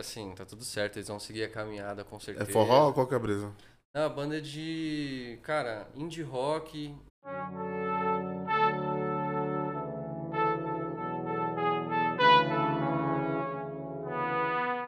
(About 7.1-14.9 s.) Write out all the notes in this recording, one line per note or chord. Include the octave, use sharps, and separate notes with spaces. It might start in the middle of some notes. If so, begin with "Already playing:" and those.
F#2 D3 F#3 C#4
A4
D2 D3 F#3 A4
A4
D2 C#3 E3
A4
A4
E2 B2 F#3 A4
A4
G#4
A4
D2 C#3 E3 B4
A4
C#4
D2 C#3 E3
B3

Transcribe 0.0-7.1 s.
Assim, tá tudo certo, eles vão seguir a caminhada com É certeza. forró ou qual que é a brisa? Não, a banda é de, cara, indie rock,